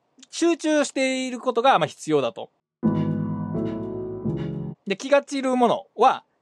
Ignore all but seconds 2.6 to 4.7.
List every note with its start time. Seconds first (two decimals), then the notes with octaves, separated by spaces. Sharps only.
2.83 G#1 G#2 E3 B3
3.54 B1 A2 F#3 A3 E4
4.25 C#2 C#3 E3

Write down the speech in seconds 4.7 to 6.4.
で、気が散るものは、